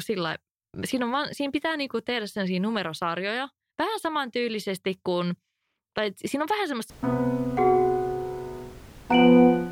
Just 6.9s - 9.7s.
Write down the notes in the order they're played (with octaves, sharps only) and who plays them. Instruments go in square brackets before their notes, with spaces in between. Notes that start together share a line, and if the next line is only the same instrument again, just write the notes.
[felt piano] C3 B3
[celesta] F#4 G#4 F#5
[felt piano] F3 F#5 [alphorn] B3 [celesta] A#5 D7 F#7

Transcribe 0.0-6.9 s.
sillä siinä, on vaan, siinä pitää niin kuin tehdä sellaisia numerosarjoja, vähän samantyylisesti kuin, tai siinä on vähän semmoista